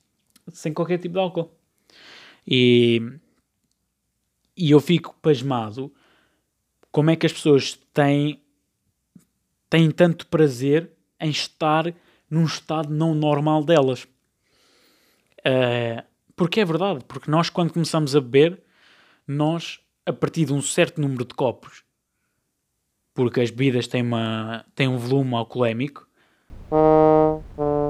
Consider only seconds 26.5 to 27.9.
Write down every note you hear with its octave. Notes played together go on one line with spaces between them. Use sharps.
D#3
D3